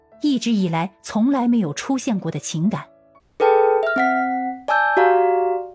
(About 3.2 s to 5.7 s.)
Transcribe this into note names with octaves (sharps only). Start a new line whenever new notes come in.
G#4 A4 B4 G5 A5
E5 F6
C4 F#5 B6
D5 G#5 A5 E6 G6
F#4 G4 D5 F5 A#5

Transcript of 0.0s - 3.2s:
一直以来从来没有出现过的情感——